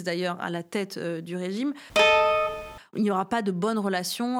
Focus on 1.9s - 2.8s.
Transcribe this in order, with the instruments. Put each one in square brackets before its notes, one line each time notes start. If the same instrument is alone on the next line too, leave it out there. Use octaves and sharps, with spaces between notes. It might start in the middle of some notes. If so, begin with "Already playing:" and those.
[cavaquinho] A4 D#5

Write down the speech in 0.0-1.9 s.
d'ailleurs à la tête euh, du régime,